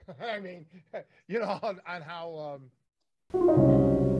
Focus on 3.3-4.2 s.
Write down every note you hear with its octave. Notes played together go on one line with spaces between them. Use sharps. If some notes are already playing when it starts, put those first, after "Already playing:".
F#4
F4
D#4
C2 C3 F#3 C#4